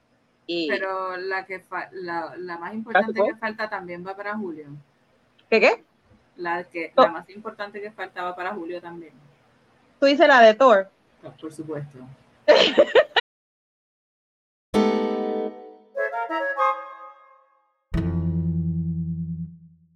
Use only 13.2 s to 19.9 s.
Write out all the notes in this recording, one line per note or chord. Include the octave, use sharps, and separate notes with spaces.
G#3 A3 B3 D#4 G4 A4
A4 C5 C#5 E5
A#4 F5
E4 E5 A#5
C#5
C5 G#5 C#6 D#6
F2 E3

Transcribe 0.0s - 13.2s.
Y, Pero la que fa- la, la más importante que falta también va para Julio. ¿Qué qué? La que la más importante que faltaba para Julio también. Tú dices la de Thor. Pues, por supuesto.